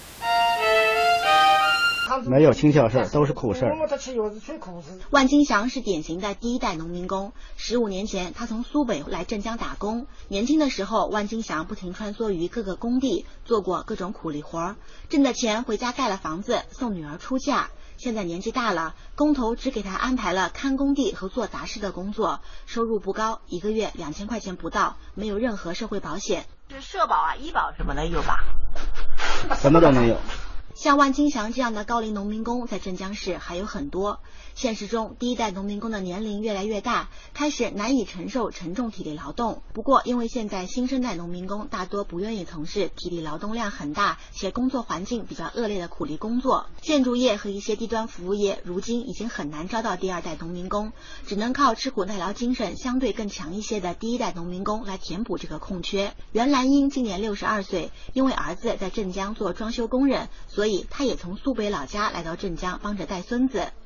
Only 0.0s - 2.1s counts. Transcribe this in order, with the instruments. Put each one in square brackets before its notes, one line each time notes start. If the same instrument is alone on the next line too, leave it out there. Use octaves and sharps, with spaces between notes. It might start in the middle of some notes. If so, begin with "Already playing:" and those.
[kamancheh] F5 A#5
A4 E5
F5
D#5 G5
F6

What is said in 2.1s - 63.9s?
没有轻巧事，都是苦事。万金祥是典型的第一代农民工。十五年前，他从苏北来镇江打工。年轻的时候，万金祥不停穿梭于各个工地，做过各种苦力活，挣的钱回家盖了房子，送女儿出嫁。现在年纪大了，工头只给他安排了看工地和做杂事的工作，收入不高，一个月两千块钱不到，没有任何社会保险，是社保啊、医保什么的有吧？什么都没有。像万金祥这样的高龄农民工在镇江市还有很多。现实中，第一代农民工的年龄越来越大，开始难以承受沉重体力劳动。不过，因为现在新生代农民工大多不愿意从事体力劳动量很大且工作环境比较恶劣的苦力工作，建筑业和一些低端服务业如今已经很难招到第二代农民工，只能靠吃苦耐劳精神相对更强一些的第一代农民工来填补这个空缺。袁兰英今年六十二岁，因为儿子在镇江做装修工人，所以她也从苏北老家来到镇江帮着带孙子。